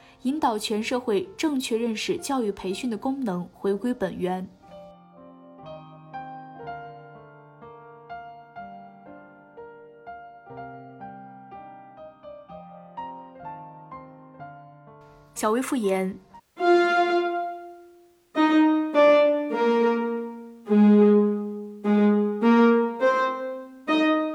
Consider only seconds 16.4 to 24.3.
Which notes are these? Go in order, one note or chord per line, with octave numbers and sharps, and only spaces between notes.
F4 F5
D#4 D#5
D4 D5
A#3 A#4
G#3 G#4
G#3 G#4
A#3 A#4
C4 C5
D#4 D#5